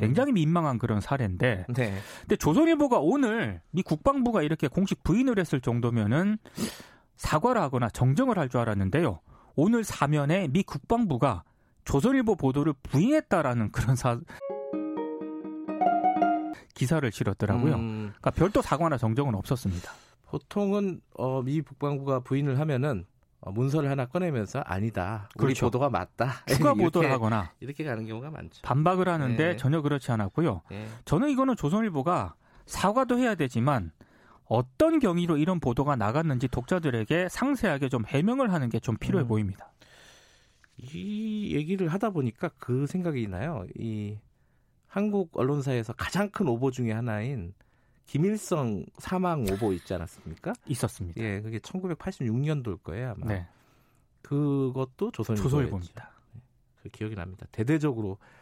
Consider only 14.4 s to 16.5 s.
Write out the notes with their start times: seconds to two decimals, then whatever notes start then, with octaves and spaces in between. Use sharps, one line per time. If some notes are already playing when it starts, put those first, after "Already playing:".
Already playing: C#5
14.49 G#4
14.73 D#4
14.97 A#4
15.21 D#4
15.44 D#4
15.68 D#4 D#5
15.81 F#5
15.86 F5
15.92 D#4
16.04 F#5
16.16 D#4
16.22 F5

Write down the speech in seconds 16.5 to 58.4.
기사를 실었더라고요. 음, 그러니까 별도 사과나 정정은 없었습니다. 보통은 어, 미 국방부가 부인을 하면은 어, 문서를 하나 꺼내면서 아니다. 우리 그렇죠. 보도가 맞다. 추가 보도를 하거나 이렇게 가는 경우가 많죠. 반박을 하는데 네. 전혀 그렇지 않았고요. 예. 저는 이거는 조선일보가 사과도 해야 되지만 어떤 경위로 이런 보도가 나갔는지 독자들에게 상세하게 좀 해명을 하는 게 좀 필요해 음. 보입니다. 이 얘기를 하다 보니까 그 생각이 나요. 이 한국 언론사에서 가장 큰 오보 중에 하나인 김일성 사망 오보 있지 않았습니까? 있었습니다. 예, 그게 1986년도일 거예요, 아마. 네, 그것도. 조선일보입니다. 그 기억이 납니다. 대대적으로